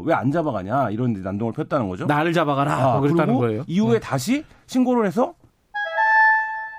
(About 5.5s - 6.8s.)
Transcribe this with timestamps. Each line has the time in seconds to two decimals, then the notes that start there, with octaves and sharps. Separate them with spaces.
5.75 G#5
5.86 E5
5.97 A5